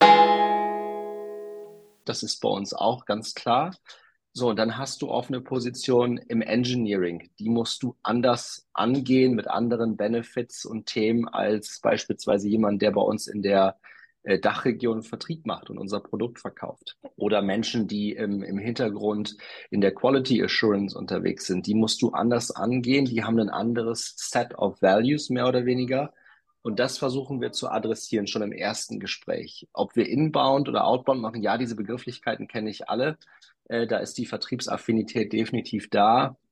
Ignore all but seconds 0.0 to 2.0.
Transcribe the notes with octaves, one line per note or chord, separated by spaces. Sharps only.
E3 G#3 F4